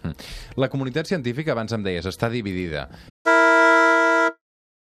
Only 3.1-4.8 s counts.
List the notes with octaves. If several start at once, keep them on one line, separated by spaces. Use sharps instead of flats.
E4 A#4 E5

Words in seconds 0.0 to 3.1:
Mm. La comunitat científica, abans em deies, està dividida,